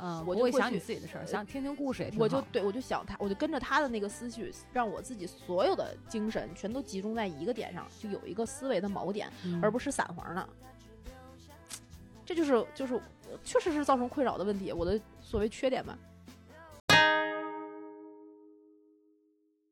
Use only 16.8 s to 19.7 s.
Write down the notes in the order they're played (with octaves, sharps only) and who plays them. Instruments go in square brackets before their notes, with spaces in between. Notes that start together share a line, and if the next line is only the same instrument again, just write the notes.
[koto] D#4 G#4